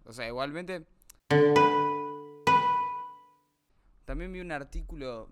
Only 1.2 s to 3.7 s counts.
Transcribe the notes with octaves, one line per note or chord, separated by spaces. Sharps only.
D3
B4
B4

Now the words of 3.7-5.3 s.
También vi un artículo.